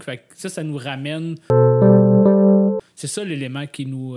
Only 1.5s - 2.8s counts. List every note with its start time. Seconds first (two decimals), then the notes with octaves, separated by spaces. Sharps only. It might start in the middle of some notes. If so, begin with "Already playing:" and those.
Already playing: B2 A4 C5
1.82 G3
2.25 G3